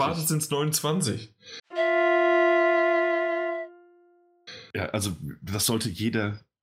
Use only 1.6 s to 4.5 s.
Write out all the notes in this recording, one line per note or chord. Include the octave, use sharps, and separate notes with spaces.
F4 E5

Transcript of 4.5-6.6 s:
Ja, also das sollte jeder,